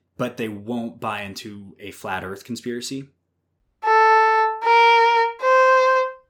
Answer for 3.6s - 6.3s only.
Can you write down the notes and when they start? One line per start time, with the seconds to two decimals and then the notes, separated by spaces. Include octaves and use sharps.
3.85 A4
4.64 A#4
5.42 C5